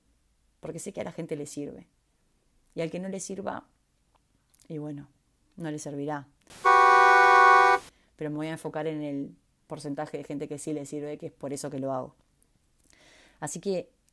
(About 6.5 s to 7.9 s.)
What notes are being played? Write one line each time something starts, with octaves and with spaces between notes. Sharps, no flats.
F#4 G4 B4 C#6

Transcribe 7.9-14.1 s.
Pero me voy a enfocar en el porcentaje de gente que sí le sirve, que es por eso que lo hago. Así que